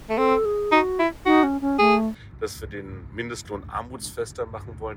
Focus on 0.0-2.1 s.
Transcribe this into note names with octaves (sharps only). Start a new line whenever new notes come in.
A3
C4 A4
G#4
D#4 F#4
E4
D#4 F#4
C#4
C#4
A3 G#4